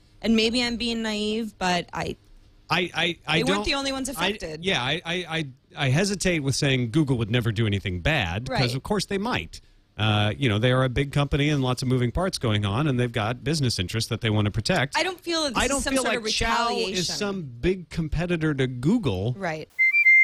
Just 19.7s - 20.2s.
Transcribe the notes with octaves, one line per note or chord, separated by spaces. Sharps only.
C7
D7
C7